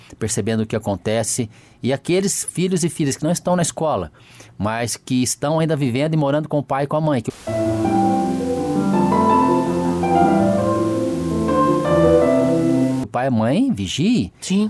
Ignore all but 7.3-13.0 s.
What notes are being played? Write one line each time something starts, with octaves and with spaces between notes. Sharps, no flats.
A2 E5
A2
G3 G5
C4
F2
B3
D3
G3
F2 A5
A3 B5
C3 A5
F3
F2
F2
E3 G5
F5
G3
E5
A2 D5
A2 C5
F3
C4
E2
A3
D3 C5
F3
E2 D5
B3
C3 E5
E3
C3
C3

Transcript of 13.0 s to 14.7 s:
o pai e a mãe vigie, Sim.